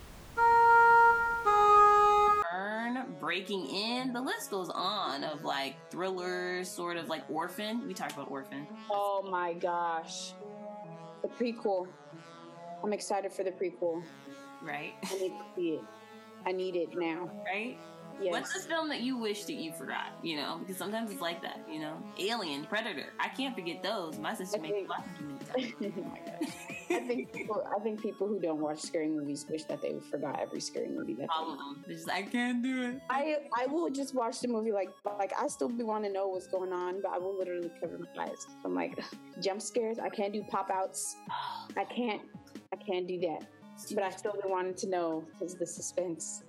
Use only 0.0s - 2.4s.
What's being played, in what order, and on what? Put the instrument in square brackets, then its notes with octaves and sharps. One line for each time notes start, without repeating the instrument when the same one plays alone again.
[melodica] A#4
G#4